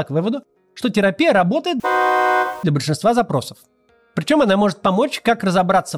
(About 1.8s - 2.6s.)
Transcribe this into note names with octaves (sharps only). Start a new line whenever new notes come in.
D#4 F#4 B4 C5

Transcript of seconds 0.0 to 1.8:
к выводу, что терапия работает